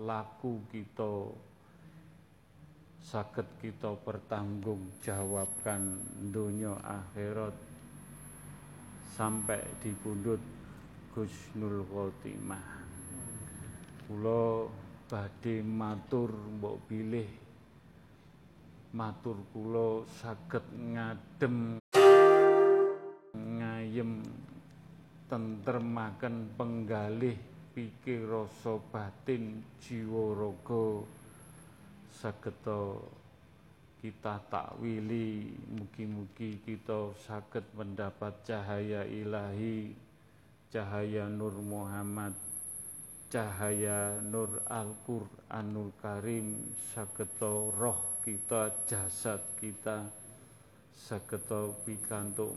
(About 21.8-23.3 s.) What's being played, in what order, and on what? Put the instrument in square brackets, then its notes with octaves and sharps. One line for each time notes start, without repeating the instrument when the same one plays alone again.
[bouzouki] D#3 G3 F4 [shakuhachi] G4